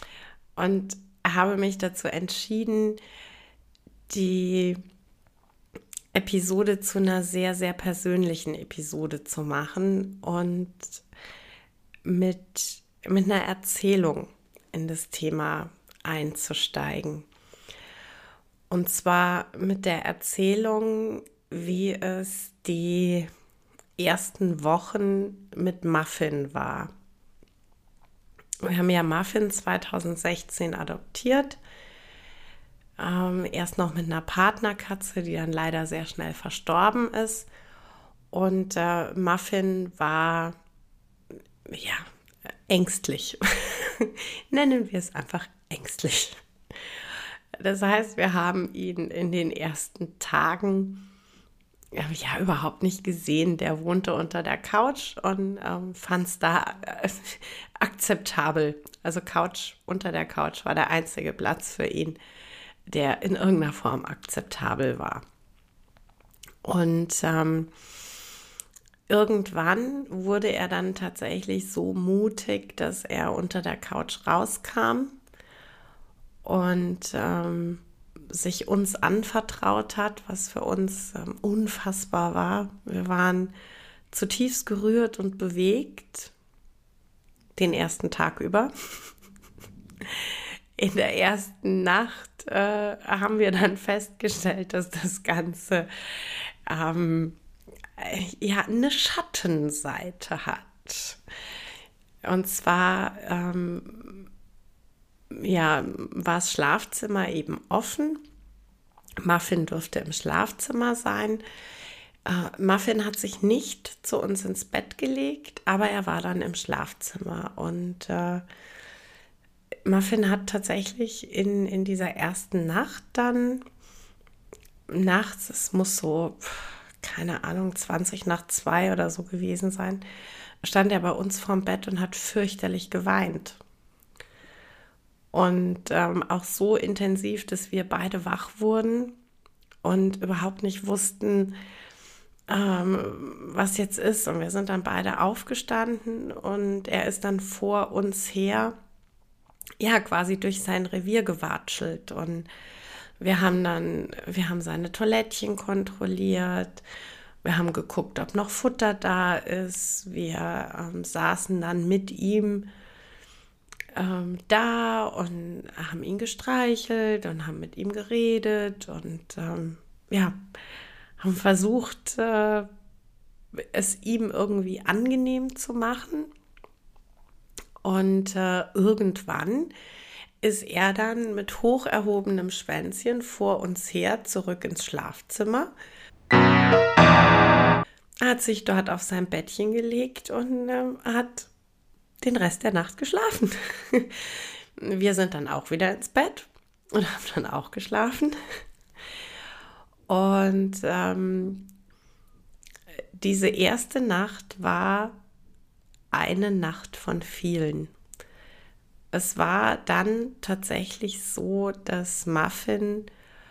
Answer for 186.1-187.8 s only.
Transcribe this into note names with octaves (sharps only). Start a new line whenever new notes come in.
F#2 B2 B6
A#4 E5
A#1 E2 D#5 D6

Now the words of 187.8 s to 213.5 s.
hat sich dort auf sein Bettchen gelegt und äh, hat den Rest der Nacht geschlafen. Wir sind dann auch wieder ins Bett und haben dann auch geschlafen. Und ähm, diese erste Nacht war eine Nacht von vielen. Es war dann tatsächlich so, dass Muffin